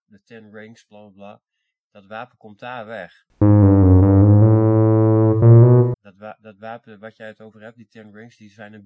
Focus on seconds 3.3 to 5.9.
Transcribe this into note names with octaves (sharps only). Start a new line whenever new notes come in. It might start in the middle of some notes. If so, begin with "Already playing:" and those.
G#2
G2
F#2
G2
G#2
A2
A#2
B2